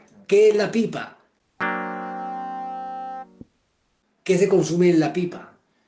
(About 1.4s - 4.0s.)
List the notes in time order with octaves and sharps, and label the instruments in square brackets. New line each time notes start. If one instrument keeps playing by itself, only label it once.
[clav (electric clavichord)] F#3 A#3 D4 [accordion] C4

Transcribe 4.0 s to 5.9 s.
¿Qué se consume en la pipa?